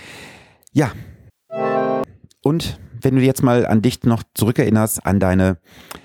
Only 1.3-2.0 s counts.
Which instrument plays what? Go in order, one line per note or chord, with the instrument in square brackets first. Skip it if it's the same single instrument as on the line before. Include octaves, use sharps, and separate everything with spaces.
[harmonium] C3 D#3 A3 C4 E5
A5
G5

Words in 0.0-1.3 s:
Ja,